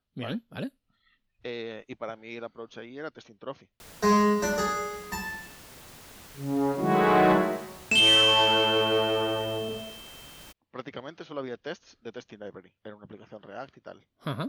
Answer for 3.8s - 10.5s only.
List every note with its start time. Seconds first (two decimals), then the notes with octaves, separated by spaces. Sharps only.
4.03 G#3
4.42 D4
4.58 G#4
5.12 A5
6.35 C#3
6.77 D#3 F#3 G#3 A3 E4 F#4
7.91 A2 A3 E7 G7